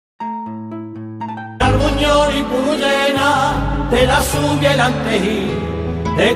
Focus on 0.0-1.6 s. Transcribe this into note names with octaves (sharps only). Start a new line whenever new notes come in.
A3 A#5
A2
E4
A2
A3 A#5
A5
G5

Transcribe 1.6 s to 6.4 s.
Arbuñol y Purullena, de la Subia la Antejí, de